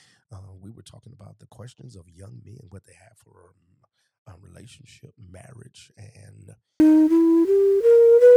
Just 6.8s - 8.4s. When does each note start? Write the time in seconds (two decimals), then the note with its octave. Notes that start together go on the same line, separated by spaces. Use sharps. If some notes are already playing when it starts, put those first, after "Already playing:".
Already playing: D#4
7.09 E4
7.47 G4
7.83 A#4
8.20 B4